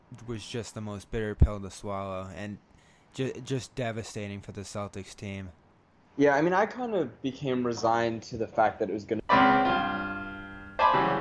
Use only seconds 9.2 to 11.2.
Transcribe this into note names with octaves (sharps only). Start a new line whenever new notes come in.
C#2 C#3 C4 B4 D5 B5
G2 F4
C5 D5 G#5 A5 B5 D6
C#3 E3 F#3 G3